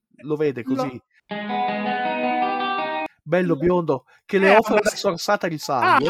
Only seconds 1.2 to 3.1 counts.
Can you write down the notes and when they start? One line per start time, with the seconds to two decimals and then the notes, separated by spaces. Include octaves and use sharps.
1.31 G#3
1.49 B3
1.68 G#3
1.86 B3
2.05 D#4
2.23 B3
2.42 G4
2.60 G4
2.78 D#4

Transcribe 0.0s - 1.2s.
lo vede così Lo-